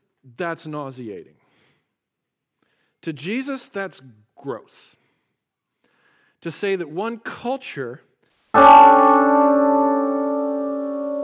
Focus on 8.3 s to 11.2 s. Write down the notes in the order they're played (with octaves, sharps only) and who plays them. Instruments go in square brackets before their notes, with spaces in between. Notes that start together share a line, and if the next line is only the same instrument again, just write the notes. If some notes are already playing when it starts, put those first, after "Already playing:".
[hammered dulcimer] C#4 D4 G4 A4